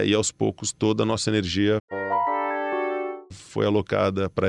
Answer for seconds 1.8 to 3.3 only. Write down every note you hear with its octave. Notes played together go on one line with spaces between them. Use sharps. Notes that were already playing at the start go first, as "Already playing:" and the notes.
G2 A#4
F5 A#5 B5
D4 G4 A4 B6
G#6
F#4